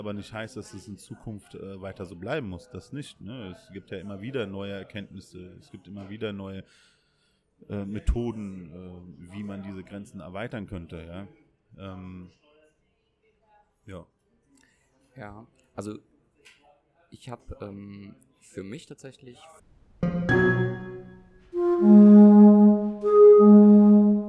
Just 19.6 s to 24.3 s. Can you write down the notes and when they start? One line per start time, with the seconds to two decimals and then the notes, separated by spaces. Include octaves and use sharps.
20.03 F3
20.29 B2 F#3 G#6
21.54 F4
21.81 G#3
23.03 G#4
23.39 G#3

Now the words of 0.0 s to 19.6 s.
aber nicht heißt, dass es in Zukunft äh, weiter so bleiben muss. Das nicht. Ne? Es gibt ja immer wieder neue Erkenntnisse, es gibt immer wieder neue äh, Methoden, äh, wie man diese Grenzen erweitern könnte. Ja, ähm, ja. ja also ich habe ähm, für mich tatsächlich